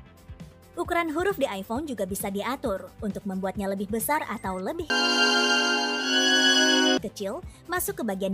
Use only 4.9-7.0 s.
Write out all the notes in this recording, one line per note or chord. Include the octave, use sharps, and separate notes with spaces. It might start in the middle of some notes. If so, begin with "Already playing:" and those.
Already playing: B3 D4 F4 G#4 F6 G6
C4 D#4 F#4 F#6 G#6